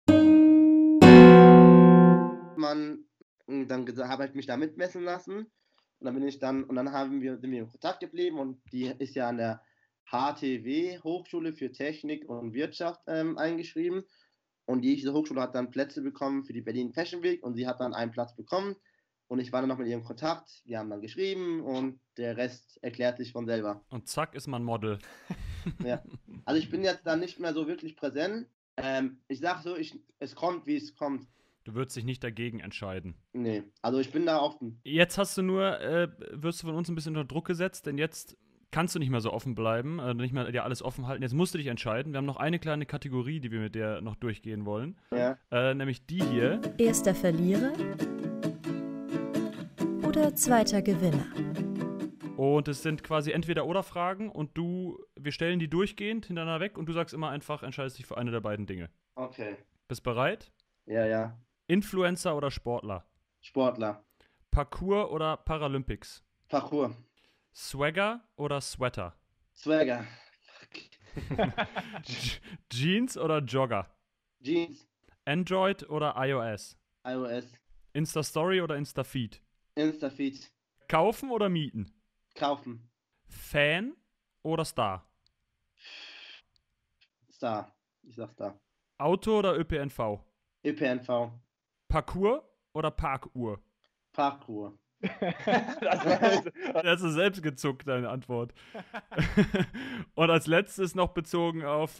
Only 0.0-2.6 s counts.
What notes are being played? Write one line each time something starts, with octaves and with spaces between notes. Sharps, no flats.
D#4
F3 B3 F#4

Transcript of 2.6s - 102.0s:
man, dann habe ich mich da mitmessen lassen und dann bin ich dann, und dann haben wir, sind wir in Kontakt geblieben und die ist ja an der HTW, Hochschule für Technik und Wirtschaft, ähm, eingeschrieben. Und diese Hochschule hat dann Plätze bekommen für die Berlin Fashion Week und sie hat dann einen Platz bekommen. Und ich war dann noch mit ihr in Kontakt. Wir haben dann geschrieben und der Rest erklärt sich von selber. Und zack ist man Model. ja. Also ich bin jetzt da nicht mehr so wirklich präsent. Ähm, ich sag so, ich, es kommt, wie es kommt. Du würdest dich nicht dagegen entscheiden. Nee, also ich bin da offen. Jetzt hast du nur, äh, wirst du von uns ein bisschen unter Druck gesetzt, denn jetzt kannst du nicht mehr so offen bleiben, äh, nicht mehr dir alles offen halten. Jetzt musst du dich entscheiden. Wir haben noch eine kleine Kategorie, die wir mit dir noch durchgehen wollen. Ja. Äh, nämlich die hier. Erster Verlierer oder zweiter Gewinner. Und es sind quasi entweder oder Fragen und du, wir stellen die durchgehend hintereinander weg und du sagst immer einfach, entscheidest dich für eine der beiden Dinge. Okay. Bist bereit? Ja, ja. Influencer oder Sportler? Sportler. Parkour oder Paralympics? Parkour. Swagger oder Sweater? Swagger. Jeans oder Jogger? Jeans. Android oder iOS? iOS. Insta-Story oder Insta-Feed? Instafeed. Kaufen oder mieten? Kaufen. Fan oder Star? Star. Ich sag Star. Auto oder ÖPNV? ÖPNV. Parkour oder Parkuhr? Parkour. Das ist selbst gezuckt, deine Antwort. Und als letztes noch bezogen auf